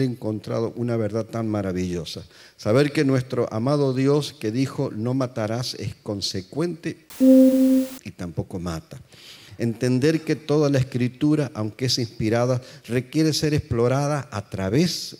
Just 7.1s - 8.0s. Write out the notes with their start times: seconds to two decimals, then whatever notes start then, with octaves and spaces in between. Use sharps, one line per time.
7.21 C4
7.53 C4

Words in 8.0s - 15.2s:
y tampoco mata. Entender que toda la escritura, aunque es inspirada, requiere ser explorada a través